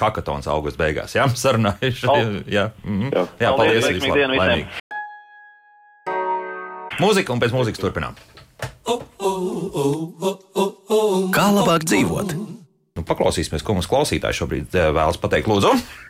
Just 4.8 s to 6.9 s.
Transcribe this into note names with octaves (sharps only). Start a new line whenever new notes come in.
G#5
F#3 A3 D#4